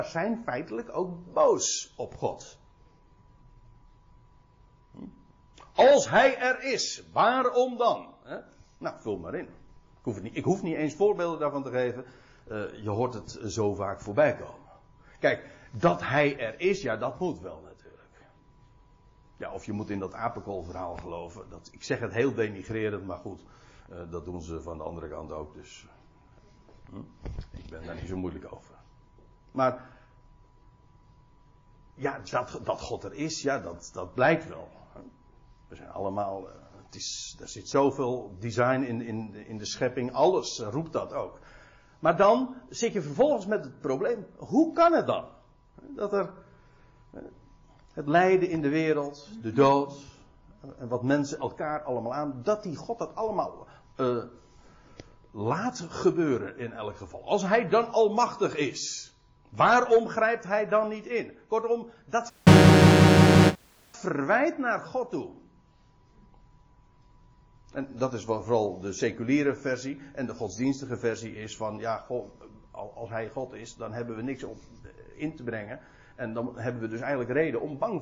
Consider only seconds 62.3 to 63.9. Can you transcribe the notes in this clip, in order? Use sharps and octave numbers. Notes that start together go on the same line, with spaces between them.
G2 D#3 F#3